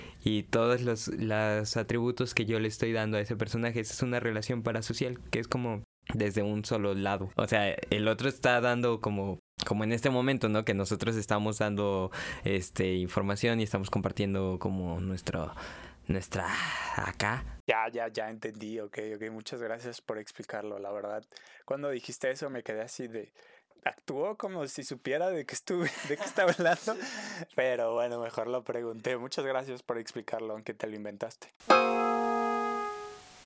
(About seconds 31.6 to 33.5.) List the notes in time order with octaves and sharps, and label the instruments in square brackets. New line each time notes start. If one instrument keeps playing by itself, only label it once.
[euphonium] A#3 [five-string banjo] F#4 C5 G#5 [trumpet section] G#4 [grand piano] D#6 E6 D#7